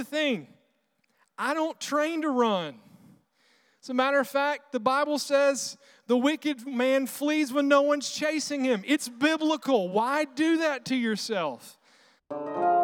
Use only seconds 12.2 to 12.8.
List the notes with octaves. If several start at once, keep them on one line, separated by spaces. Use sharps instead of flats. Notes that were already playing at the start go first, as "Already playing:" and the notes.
D3 D5
D#5
F3 G#3
F5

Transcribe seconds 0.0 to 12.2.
thing I don't train to run. As a matter of fact, the Bible says the wicked man flees when no one's chasing him. It's biblical. Why do that to yourself?